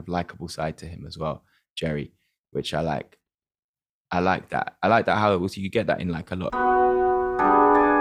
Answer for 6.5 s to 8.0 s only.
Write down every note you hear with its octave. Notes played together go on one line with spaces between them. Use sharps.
B3 F#4
G3 D4 G#4
D5 G#5